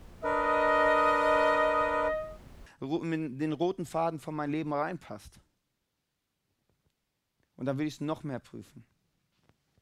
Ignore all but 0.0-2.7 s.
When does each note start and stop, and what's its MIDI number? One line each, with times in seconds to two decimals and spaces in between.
0.24 2.07 62
0.24 2.07 70
0.24 2.07 71
0.24 2.36 75